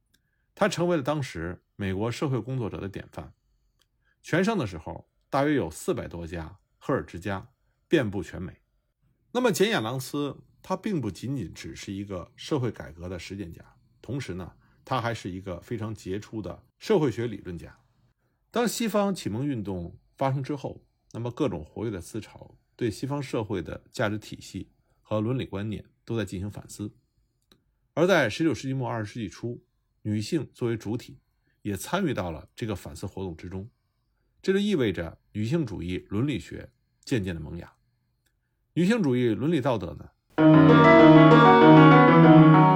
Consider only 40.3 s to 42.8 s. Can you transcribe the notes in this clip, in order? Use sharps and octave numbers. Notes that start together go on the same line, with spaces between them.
D#3
F#2
A#3
E4
D#3
C#4
A#3
F#4
D#3
C#4
B3
E3
D#3
C#4
F#3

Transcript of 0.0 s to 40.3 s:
他成为了当时美国社会工作者的典范。全盛的时候，大约有四百多家赫尔之家，遍布全美。那么，简·亚当斯他并不仅仅只是一个社会改革的实践家，同时呢。他还是一个非常杰出的社会学理论家。当西方启蒙运动发生之后，那么各种活跃的思潮对西方社会的价值体系和伦理观念都在进行反思。而在19世纪末20世纪初，女性作为主体也参与到了这个反思活动之中，这就意味着女性主义伦理学渐渐的萌芽。女性主义伦理道德呢，